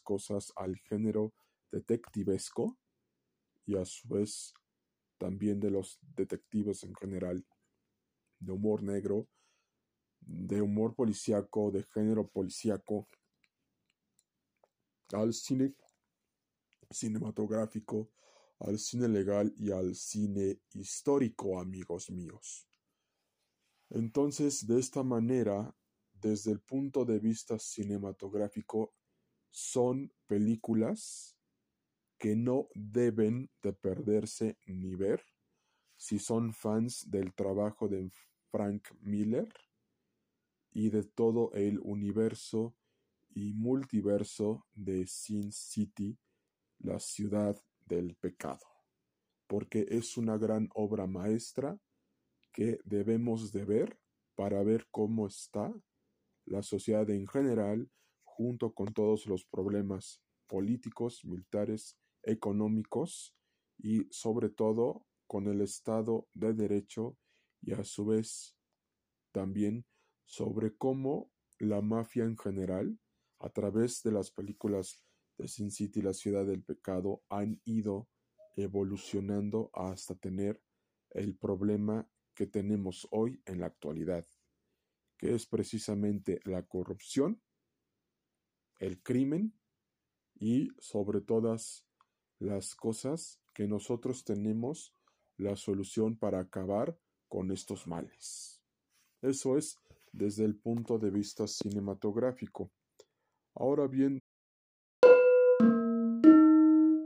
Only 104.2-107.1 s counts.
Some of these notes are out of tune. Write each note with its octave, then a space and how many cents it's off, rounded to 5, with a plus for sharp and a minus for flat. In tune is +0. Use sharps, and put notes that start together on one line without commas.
B4 +15
A#3 -15
D#4 +10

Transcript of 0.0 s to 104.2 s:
cosas al género detectivesco y a su vez también de los detectives en general, de humor negro, de humor policíaco, de género policíaco, al cine cinematográfico, al cine legal y al cine histórico, amigos míos. Entonces, de esta manera, desde el punto de vista cinematográfico, son películas que no deben de perderse ni ver si son fans del trabajo de Frank Miller y de todo el universo y multiverso de Sin City la ciudad del pecado, porque es una gran obra maestra que debemos de ver para ver cómo está la sociedad en general, junto con todos los problemas políticos, militares, económicos y sobre todo con el Estado de Derecho y a su vez también sobre cómo la mafia en general, a través de las películas de Sin City, la ciudad del pecado, han ido evolucionando hasta tener el problema que tenemos hoy en la actualidad, que es precisamente la corrupción, el crimen y sobre todas las cosas que nosotros tenemos la solución para acabar con estos males. Eso es desde el punto de vista cinematográfico. Ahora bien,